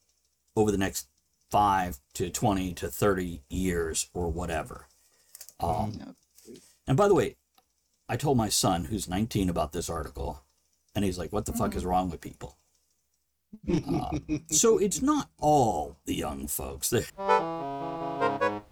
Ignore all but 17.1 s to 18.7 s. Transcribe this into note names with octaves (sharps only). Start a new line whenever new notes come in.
G3
A4 B4
E3
C#3
E3
C#3
G#2 A#4 C5
G#2 B4 C#5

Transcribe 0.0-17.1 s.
over the next 5 to 20 to 30 years or whatever. Um, and by the way, I told my son, who's 19, about this article, and he's like, What the fuck is wrong with people? Uh, so it's not all the young folks.